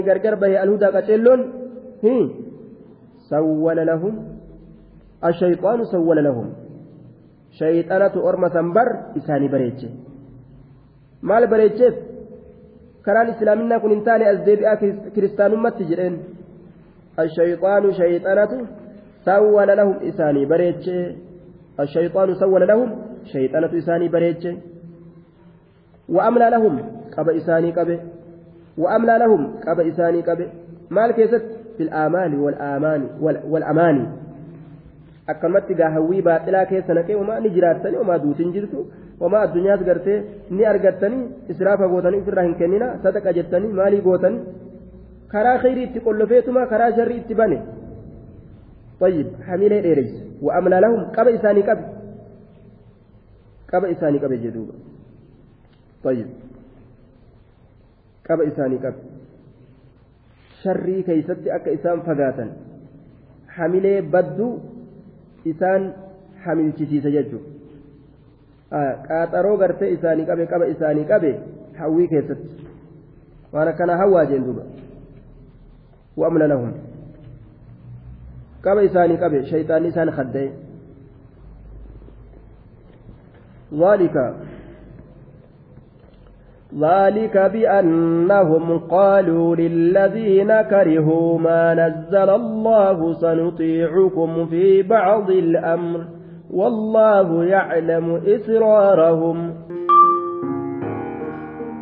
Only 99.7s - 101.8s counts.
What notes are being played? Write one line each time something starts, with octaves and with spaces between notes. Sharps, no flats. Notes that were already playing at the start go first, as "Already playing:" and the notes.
Already playing: F3
D6
F3
C#3
D#2
D#3
A#3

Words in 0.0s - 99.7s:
غرغر به الهدى قتلون هي سول لهم الشيطان سول لهم. شيطانة أرمى سنبر إساني بريتش maal bareecheef karaan islaaminaa kun hin taane as deebi'aa kiristaanummaatti jedheen الشيطان شيطانة سول لهم إساني بريتش الشيطان سول لهم شيطانة إساني بريتش وأملى لهم قب إساني قب وأملى لهم قب إساني قب مال كيست؟ في الآمال والآمان والأماني akkanumatti gaa hawwii baaxilaa keessa naqee homaa ni jiraattanii homaa duutin jirtu homaa addunyaas gartee ni argattanii israafa gootanii ofirraa hin kennina sadaqa jettanii maalii gootanii karaa khayrii itti qollofeetuma karaa sharrii itti bane طيب حميلة إيريس وأملا لهم قبل إساني قبل قبل إساني قبل جدوب طيب قبل إساني قبل شري كيست أك إسان فقاتا حميلة بدو isaan hamilchisiisa jechuudha qaaxaroo gartee isaanii qabe qaba isaanii qabe hawwii keessatti waan akkana hawwaa jeen duuba wa'amla lahum qaba isaanii qabe shayxaanni isaan kadda'e ذلك ذلك بأنهم قالوا للذين كرهوا ما نزل الله سنطيعكم في بعض الأمر والله يعلم إسرارهم